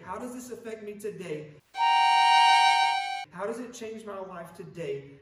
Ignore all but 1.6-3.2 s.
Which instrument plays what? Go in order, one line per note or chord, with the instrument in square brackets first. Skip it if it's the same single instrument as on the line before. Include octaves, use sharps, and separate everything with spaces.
[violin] F#5 G5 [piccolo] A#5